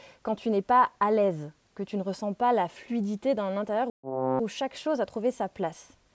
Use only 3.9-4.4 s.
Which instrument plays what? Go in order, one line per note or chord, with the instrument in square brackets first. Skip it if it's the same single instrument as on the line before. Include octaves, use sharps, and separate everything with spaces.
[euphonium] C3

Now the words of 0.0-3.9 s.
quand tu n'es pas à l'aise, que tu ne ressens pas la fluidité d'un intérieur